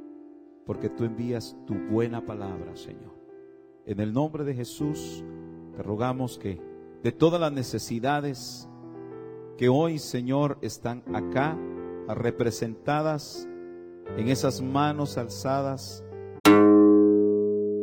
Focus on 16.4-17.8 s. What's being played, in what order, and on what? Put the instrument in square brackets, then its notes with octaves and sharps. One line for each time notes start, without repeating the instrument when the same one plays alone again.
[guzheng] G#2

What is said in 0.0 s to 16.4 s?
porque tú envías tu buena palabra, Señor. En el nombre de Jesús, te rogamos que de todas las necesidades que hoy, Señor, están acá, representadas en esas manos alzadas,